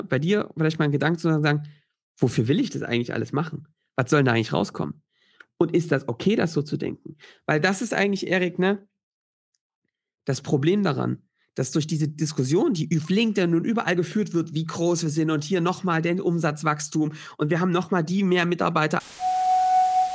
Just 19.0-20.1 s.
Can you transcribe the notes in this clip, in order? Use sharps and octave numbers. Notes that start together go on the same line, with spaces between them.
F#5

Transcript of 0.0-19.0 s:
bei dir vielleicht mal einen Gedanken zu sagen, wofür will ich das eigentlich alles machen? Was soll da eigentlich rauskommen? Und ist das okay, das so zu denken? Weil das ist eigentlich, Erik, ne, das Problem daran, dass durch diese Diskussion, die auf LinkedIn und überall geführt wird, wie groß wir sind und hier nochmal den Umsatzwachstum und wir haben nochmal die mehr Mitarbeiter